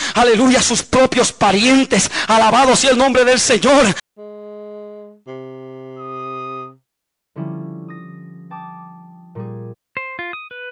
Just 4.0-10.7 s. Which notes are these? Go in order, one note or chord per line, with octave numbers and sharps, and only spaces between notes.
G#3
C3
D#6
D3 F3 G3 C#4 E4
D#6 A#6
G5 A5 D6 D#6
A#2 G3 G#4
C5
F4
D#6
B4